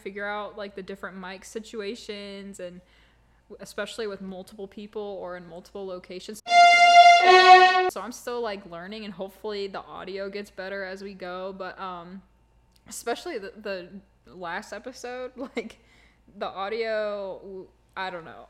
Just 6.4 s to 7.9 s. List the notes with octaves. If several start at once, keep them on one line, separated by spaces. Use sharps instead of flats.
F5
F#4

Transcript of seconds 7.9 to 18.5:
So i'm still like learning and hopefully the audio gets better as we go. But um especially the, the last episode like the audio i don't know.